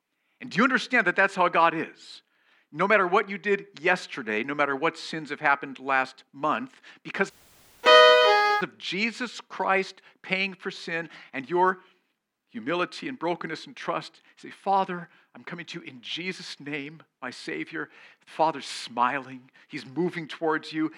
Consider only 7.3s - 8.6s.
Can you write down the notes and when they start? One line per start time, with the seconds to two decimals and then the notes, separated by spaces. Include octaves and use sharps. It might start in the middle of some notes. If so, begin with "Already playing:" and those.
7.84 B4 D#5
8.26 G#4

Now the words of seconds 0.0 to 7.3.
And do you understand that that's how God is? No matter what you did yesterday, no matter what sins have happened last month, because